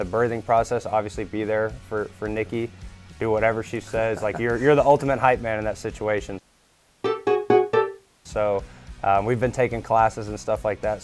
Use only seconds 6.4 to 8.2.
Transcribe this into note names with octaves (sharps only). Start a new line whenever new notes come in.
G4 A4
F#4 G#4
F#4 G#4
G4 A4